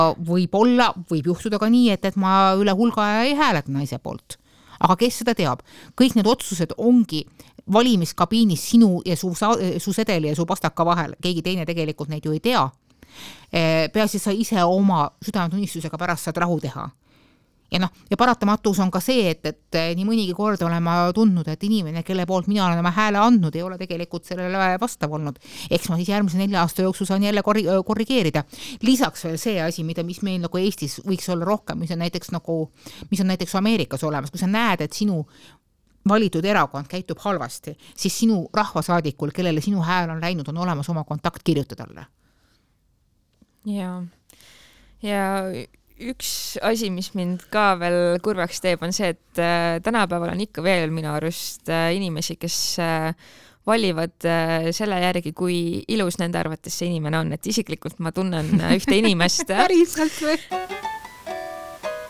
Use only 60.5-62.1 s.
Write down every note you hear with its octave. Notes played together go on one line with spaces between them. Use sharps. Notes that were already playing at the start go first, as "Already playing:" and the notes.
F#4 C#5 F#5
G4 G#4 D5
A4 A5
B5
E4 F#4 D5
B4 C#5 D#5 C6